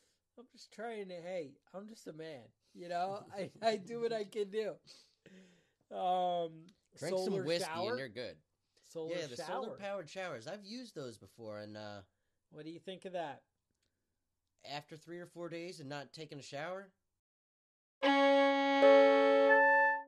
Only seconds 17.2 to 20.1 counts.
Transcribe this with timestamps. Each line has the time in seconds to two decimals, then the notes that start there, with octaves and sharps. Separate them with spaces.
18.03 C#4 C#5
18.82 A4 C#5
19.48 A5